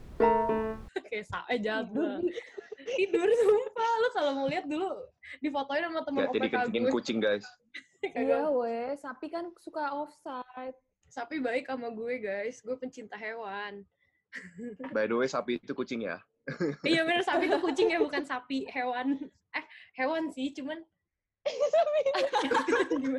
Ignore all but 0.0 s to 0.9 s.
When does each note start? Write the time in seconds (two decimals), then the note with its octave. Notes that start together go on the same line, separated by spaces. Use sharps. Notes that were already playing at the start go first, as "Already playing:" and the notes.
0.20 A3 A#4 E5 A#5
0.49 A3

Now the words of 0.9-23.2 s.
kayak sa eh jahat Tidur sumpah. Lu kalau mau lihat dulu difotoin sama temen Hati OPK gue. kucing guys. Iya weh, sapi kan suka offside. Sapi baik sama gue guys. Gue pencinta hewan. By the way sapi itu kucing ya. Iya bener sapi itu kucing ya bukan sapi hewan. Eh hewan sih cuman